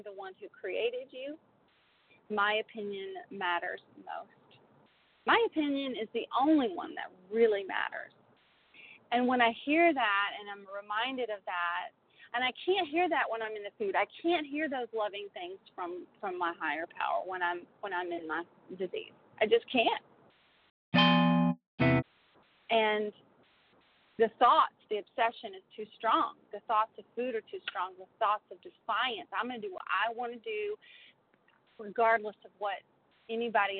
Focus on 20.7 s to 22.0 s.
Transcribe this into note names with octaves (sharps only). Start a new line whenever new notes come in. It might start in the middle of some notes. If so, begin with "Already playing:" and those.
F3 B3 D5 D#5 G#5 C6
E2 C3 E3 B3 E5